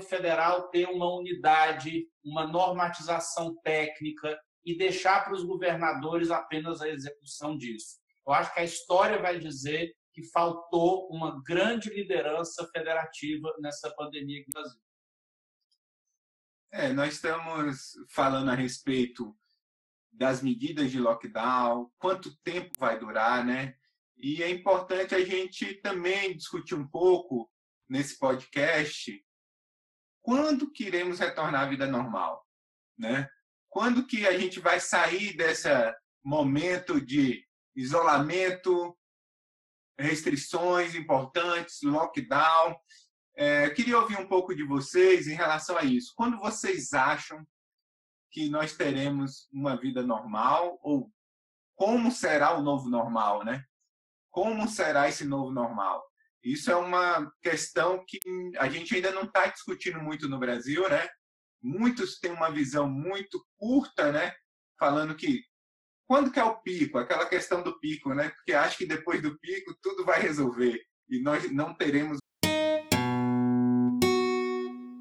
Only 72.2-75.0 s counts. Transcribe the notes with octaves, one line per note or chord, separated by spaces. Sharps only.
D#4
B2
F#4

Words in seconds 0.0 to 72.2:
federal ter uma unidade, uma normatização técnica e deixar para os governadores apenas a execução disso. Eu acho que a história vai dizer que faltou uma grande liderança federativa nessa pandemia no Brasil. É, nós estamos falando a respeito das medidas de lockdown, quanto tempo vai durar, né? E é importante a gente também discutir um pouco nesse podcast quando que iremos retornar à vida normal, né? Quando que a gente vai sair desse momento de isolamento, restrições importantes, lockdown, é, queria ouvir um pouco de vocês em relação a isso. Quando vocês acham que nós teremos uma vida normal ou como será o novo normal, né? Como será esse novo normal? Isso é uma questão que a gente ainda não está discutindo muito no Brasil, né? Muitos têm uma visão muito curta, né? Falando que quando que é o pico? Aquela questão do pico, né? Porque acho que depois do pico tudo vai resolver e nós não teremos